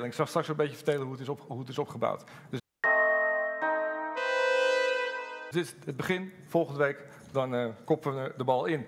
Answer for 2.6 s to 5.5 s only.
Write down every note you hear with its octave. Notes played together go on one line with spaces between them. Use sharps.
A3 C4 D#5 A#6
D#4 G5
B4 C5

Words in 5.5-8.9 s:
dit is het begin. Volgende week dan uh, koppen we de bal in,